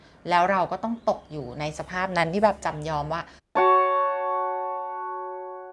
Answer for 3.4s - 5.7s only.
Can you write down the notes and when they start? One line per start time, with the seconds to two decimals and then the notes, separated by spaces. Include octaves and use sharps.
3.55 F#4 C#5 A5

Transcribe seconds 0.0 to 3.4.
แล้วเราก็ต้องตกอยู่ในสภาพนั้นที่แบบจำยอมว่า